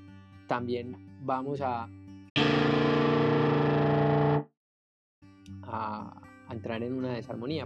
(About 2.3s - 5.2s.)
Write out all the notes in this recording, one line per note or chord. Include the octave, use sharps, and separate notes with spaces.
D3 A#3